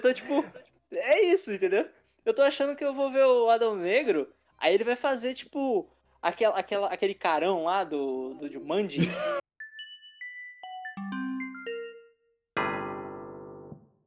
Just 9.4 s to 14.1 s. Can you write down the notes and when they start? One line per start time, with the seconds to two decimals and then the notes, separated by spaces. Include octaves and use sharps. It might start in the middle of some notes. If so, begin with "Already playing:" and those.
9.60 A6
9.79 F#7
10.21 B6
10.63 F#5
10.85 A6
10.97 G3
11.12 C4
11.40 C7
11.55 F6
11.66 A#4
12.57 G1 A2 C3 G3 G#4 B4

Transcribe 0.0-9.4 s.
Então, tipo, é isso, entendeu? Eu tô achando que eu vou ver o Adão Negro, aí ele vai fazer, tipo, aquela, aquela, aquele carão lá do, do Jumanji,